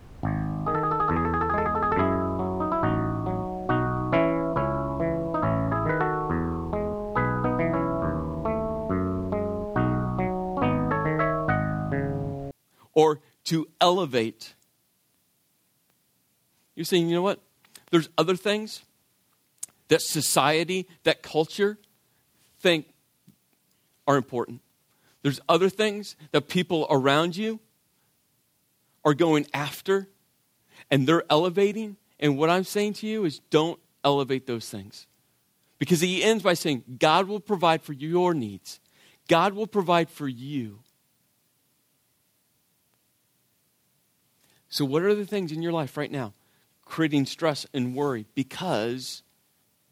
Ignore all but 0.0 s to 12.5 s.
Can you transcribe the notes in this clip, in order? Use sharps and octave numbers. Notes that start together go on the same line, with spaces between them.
G#1
D#3 G#4
A4
G#4
A4
G#4
E2 A4
G#4
A4
G#4
A4
G#4
G#3 A4
G#4
A4
G#4
A4
F#2 E4 G#4
F#3
D#4
E4
A1 D#4 F#4
F#3
B1 D#4 F#4
E3 C#4 E4
C#2 C#4 E4
E3
D#4
A1 C#4 E4
E4 G#4
D#3 B4
F#4 A4
E2
G#3
B1 G#4 B4
B3 D#4
E3
C#4 E4
D#2
A3
F#2
G#3
B1 D#4 F#4
F#3
C#4
G#1 B3 D#4
A4 C#5
D#3
C#5 E5
G#1 D#5 F#5
C#3